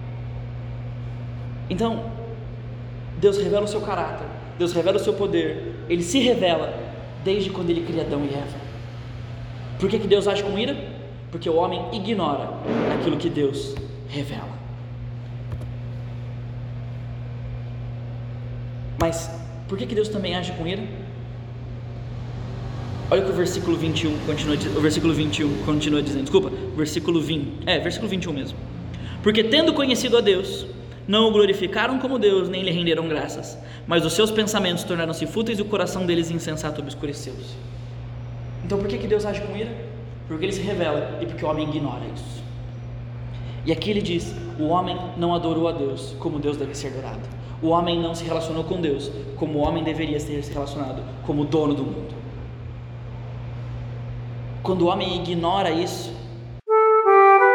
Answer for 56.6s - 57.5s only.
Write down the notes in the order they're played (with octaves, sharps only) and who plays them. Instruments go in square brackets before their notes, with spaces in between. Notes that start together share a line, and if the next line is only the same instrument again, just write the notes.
[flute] A4
G4
B4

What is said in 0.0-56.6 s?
Então, Deus revela o seu caráter, Deus revela o seu poder, ele se revela desde quando ele cria Adão e Eva. Por que, que Deus age com ira? Porque o homem ignora aquilo que Deus revela. Mas por que, que Deus também age com ira? Olha o que o versículo 21 continua, o versículo 21 continua dizendo. Desculpa, versículo 20. É, versículo 21 mesmo. Porque tendo conhecido a Deus, não o glorificaram como Deus, nem lhe renderam graças, mas os seus pensamentos tornaram-se fúteis e o coração deles insensato obscureceu-se. Então por que, que Deus age com ira? Porque ele se revela e porque o homem ignora isso. E aqui ele diz: o homem não adorou a Deus como Deus deve ser adorado. O homem não se relacionou com Deus como o homem deveria ter se relacionado, como dono do mundo. Quando o homem ignora isso,